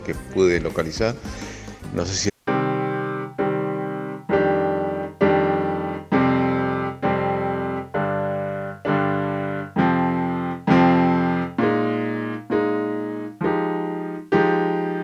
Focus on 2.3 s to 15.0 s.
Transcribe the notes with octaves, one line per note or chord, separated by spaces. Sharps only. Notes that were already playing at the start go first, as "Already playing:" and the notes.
C3 D#3 G3 C4
C3 D#3 G3 C4
F2 D#3 G3 D4 G4
F2 D#3 G3 D4 G4
F2 C3 G3 C4
F2 C3 G3 C4
G2 D3 G3 D4
G2 D3 G3 D4
F2 C3 F3 C4
F2 C3 F3 C4
A#2 G#3 D#4
A#2 G#3 D#4
F3 G#3 D#4 G4
F3 G#3 D#4 G4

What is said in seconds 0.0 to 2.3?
que pude localizar. No sé si